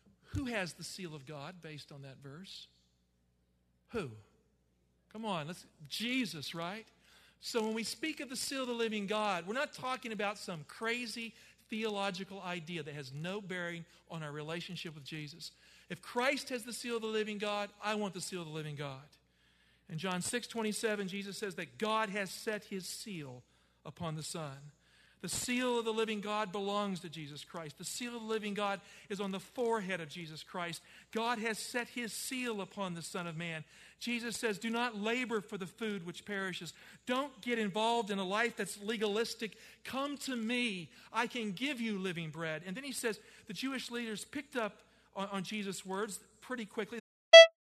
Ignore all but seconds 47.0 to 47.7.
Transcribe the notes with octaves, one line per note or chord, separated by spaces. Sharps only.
E5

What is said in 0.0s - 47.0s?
Who has the seal of God based on that verse? Who? Come on, let's Jesus, right? So when we speak of the seal of the living God, we're not talking about some crazy theological idea that has no bearing on our relationship with Jesus. If Christ has the seal of the living God, I want the seal of the living God. In John 6 27, Jesus says that God has set his seal upon the Son. The seal of the living God belongs to Jesus Christ. The seal of the living God is on the forehead of Jesus Christ. God has set his seal upon the Son of Man. Jesus says, Do not labor for the food which perishes. Don't get involved in a life that's legalistic. Come to me. I can give you living bread. And then he says, The Jewish leaders picked up on, on Jesus' words pretty quickly.